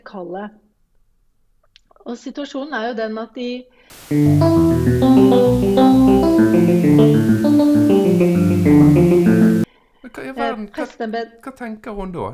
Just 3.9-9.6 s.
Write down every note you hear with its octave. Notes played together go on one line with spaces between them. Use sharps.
D3
G1
E4
E2
B2
B2
C4
G3
B3
B1
G3
C4
B1
G3
E4
A2
F3
F3
D3
A3
A2
A2
D4
D4
A2
G3
F3
F3
G2
F3
D3
E2
F3
F3
A2
A2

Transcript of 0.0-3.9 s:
kallet. Og situasjonen er jo den at de